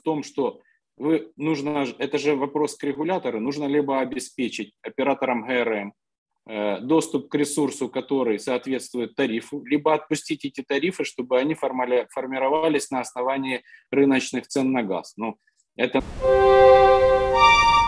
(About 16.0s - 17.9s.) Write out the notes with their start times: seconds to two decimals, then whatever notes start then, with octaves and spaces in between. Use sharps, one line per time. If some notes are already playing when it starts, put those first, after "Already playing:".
16.23 G4 C5
17.34 A#5 D6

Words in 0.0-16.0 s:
том, что вы нужно, это же вопрос к регулятору, нужно либо обеспечить операторам ГРМ э, доступ к ресурсу, который соответствует тарифу, либо отпустить эти тарифы, чтобы они формали, формировались на основании рыночных цен на газ. Ну, это